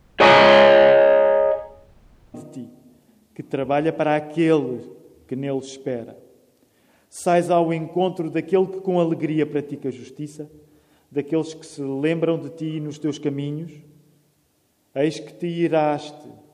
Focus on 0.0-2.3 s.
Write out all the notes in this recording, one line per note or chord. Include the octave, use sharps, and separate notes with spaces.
G#4 C#5 D#5 G#5 A#5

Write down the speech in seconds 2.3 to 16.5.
de ti, que trabalha para aquele que nele espera. Sais ao encontro daquele que com alegria pratica a justiça, daqueles que se lembram de ti nos teus caminhos. Eis que te iraste,